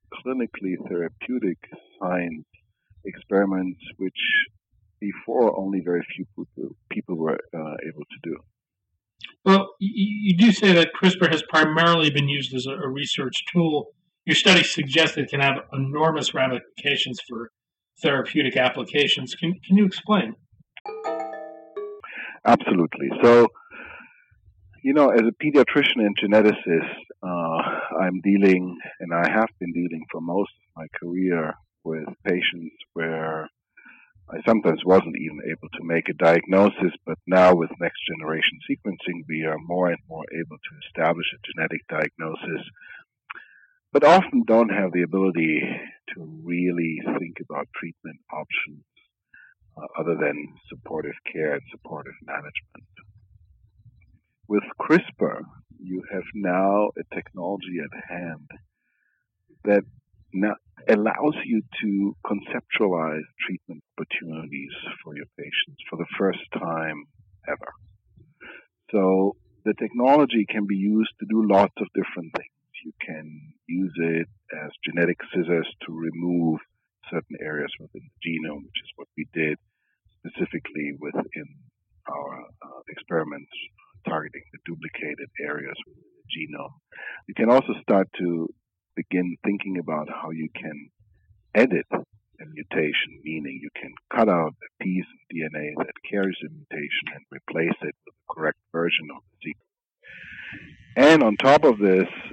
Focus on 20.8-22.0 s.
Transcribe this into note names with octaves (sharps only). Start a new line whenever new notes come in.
A4 G#5
E4 A#4 E5 G5 G#5 D#6
G5
D#5
G#4